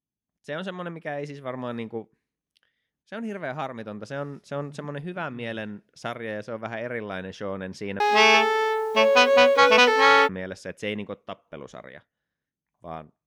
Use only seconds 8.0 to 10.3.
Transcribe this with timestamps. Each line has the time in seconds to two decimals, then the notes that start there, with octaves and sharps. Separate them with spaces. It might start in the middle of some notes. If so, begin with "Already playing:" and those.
Already playing: G#4
8.14 A3
8.34 A4
8.96 A3 C#5
9.16 B3
9.26 C#5
9.37 B3
9.57 C#4 B4
9.71 A3
9.78 B3
9.88 A4
9.98 C#4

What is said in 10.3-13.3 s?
mielessä, että se ei niinku ole tappelusarja, vaan